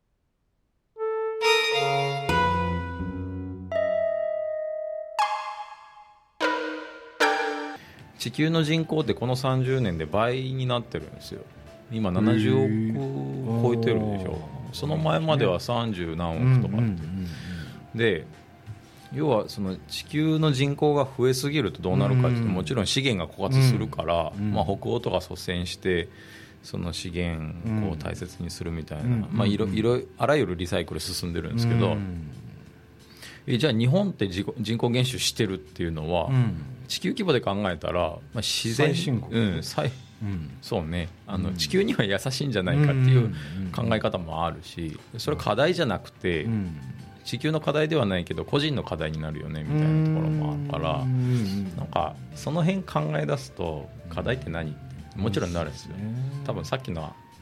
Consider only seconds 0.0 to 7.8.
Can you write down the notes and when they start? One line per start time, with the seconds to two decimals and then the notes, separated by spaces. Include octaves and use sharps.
0.99 A4
1.41 A4 A#4 D#6
1.72 C#3 F5
2.29 F2 B4
3.00 F#2
3.72 D#5 E5
5.19 G#5 C6
6.41 D#4 A#4 B4
7.20 D4 A4 A#4 G5 G6 G#6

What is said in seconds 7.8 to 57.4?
地球の人口ってこの30年で倍になってるんですよ。今70億超えてるでしょ。おー。その前までは30何億とかって、うんうん うん。で要はその地球の人口が増えすぎるとどうなるかってもちろん資源が枯渇するから、うん。まあ、北欧とか率先してその資源を大切にするみたいな、うん。まあ、いろうんいろあらゆるリサイクル進んでるんですけど、うん。えじゃあ日本って人口減少してるっていうのは、うん。地球規模で考えたら、まあ、自然うん、最うん。そうね。あの、うん。地球には優しいんじゃないかっていう考え方もあるしそれは課題じゃなくて、うん地球の課題ではないけど個人の課題になるよねみたいなところもあるからうんなんかその辺考え出すと課題って何ってもちろんなるんですよ。多分さっきの